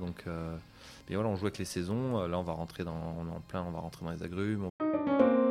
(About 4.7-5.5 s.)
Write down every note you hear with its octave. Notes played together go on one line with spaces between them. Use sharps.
D#4
D4
C#4
A#3 C4 C5